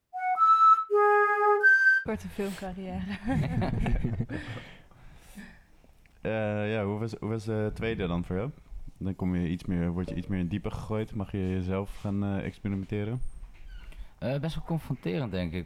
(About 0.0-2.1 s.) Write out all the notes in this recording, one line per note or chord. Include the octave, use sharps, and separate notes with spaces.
F#5
E6
G#4
G6